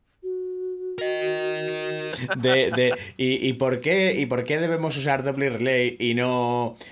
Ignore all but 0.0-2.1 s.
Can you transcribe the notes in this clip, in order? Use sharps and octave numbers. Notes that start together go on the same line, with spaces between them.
F#4
A#4 D#5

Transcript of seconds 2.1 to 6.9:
de, y, por qué, ¿Y por qué debemos usar Doppler Relay y no